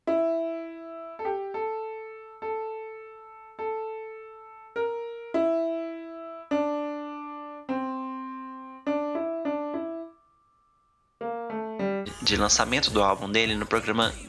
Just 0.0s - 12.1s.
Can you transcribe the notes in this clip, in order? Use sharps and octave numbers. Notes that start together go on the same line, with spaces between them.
E4
A4
G4
A4
A4
A4
A#4
E4
D4
C4
D4
E4
D4
E4
A#3
A3
G3